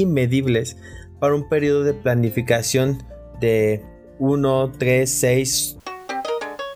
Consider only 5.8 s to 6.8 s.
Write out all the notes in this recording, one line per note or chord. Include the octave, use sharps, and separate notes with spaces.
F#4
C4 G4
A#4 D#5
D3 G#3
C#5